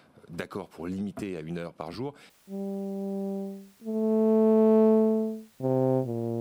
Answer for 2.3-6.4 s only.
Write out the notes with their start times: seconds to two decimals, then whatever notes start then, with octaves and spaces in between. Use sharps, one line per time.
2.50 G3
3.84 A3
5.61 C3
6.06 A#2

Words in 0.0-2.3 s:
d'accord pour limiter à une heure par jour,